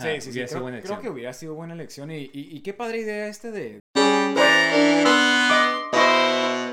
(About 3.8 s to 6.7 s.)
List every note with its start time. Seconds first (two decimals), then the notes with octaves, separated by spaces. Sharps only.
3.95 G3 C#4 G#4 C#5
4.36 E3 B4 C5 D5 A#5
4.71 D4 A#4
5.05 B3 C6 E6
5.50 D#5 D6
5.93 B2 E4 C5 D#5 C#6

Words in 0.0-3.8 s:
Sí, sí, sí. Creo, creo que hubiera sido buena elección. Y, y, y qué padre idea este de.